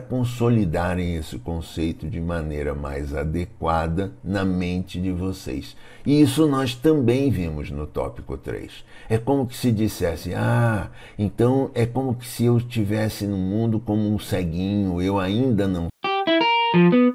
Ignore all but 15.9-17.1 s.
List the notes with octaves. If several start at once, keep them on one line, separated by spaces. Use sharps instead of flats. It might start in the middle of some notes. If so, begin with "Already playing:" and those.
G4
E4
A#4
F3
B3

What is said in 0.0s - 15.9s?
consolidarem esse conceito de maneira mais adequada na mente de vocês. E isso nós também vimos no tópico 3. É como que se dissesse: ah, então é como que se eu estivesse no mundo como um ceguinho, eu ainda não